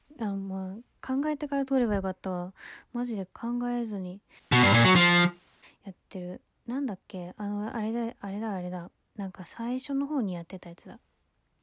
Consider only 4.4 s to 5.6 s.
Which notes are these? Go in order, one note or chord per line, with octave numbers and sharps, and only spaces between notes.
B2
G2
A#2
F#3
F3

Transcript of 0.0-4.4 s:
あの、まあ、考えてから撮ればよかったわ。マジで考えずに